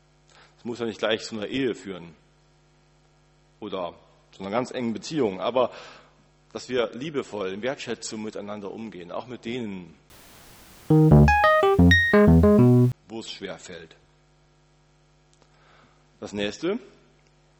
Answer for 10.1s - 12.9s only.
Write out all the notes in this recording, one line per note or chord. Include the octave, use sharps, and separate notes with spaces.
D#3
D2
G#5
D#5
G4
F2
A#6
G#3
E2
G#3
B2